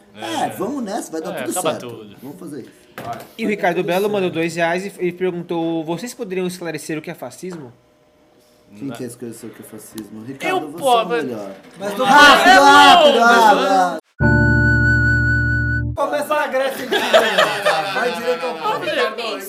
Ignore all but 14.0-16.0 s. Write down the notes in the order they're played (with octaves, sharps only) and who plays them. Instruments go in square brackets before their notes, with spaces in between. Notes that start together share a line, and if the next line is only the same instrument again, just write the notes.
[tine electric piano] D2 A#2 D4 [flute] F#6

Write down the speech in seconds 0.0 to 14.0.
É, vamos nessa, vai dar É, tudo acaba certo. tudo. Vamos fazer isso. E o Ricardo Belo mandou dois reais e, e perguntou: vocês poderiam esclarecer o que é fascismo? Quem quer esclarecer o que é fascismo? Eu, Ricardo, você pô, é o mas- melhor. Mas não rápido, É rápido, rápido.